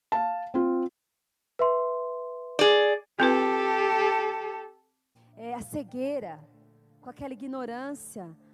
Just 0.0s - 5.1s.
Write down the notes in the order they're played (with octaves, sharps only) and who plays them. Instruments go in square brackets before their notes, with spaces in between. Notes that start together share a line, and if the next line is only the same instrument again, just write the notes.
[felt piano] F5 A5
C4 F4
[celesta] B4 E5 C6
[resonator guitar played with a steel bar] G#4 D5
[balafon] C4 F4 B4 [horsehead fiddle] G4 A4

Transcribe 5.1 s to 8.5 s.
é, a cegueira, com aquela ignorância.